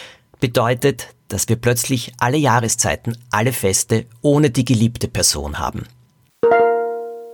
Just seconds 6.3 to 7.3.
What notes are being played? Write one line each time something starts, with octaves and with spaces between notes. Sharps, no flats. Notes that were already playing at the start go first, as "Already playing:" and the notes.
A#4
F5
A#4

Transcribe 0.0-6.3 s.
bedeutet, dass wir plötzlich alle Jahreszeiten, alle Feste ohne die geliebte Person haben.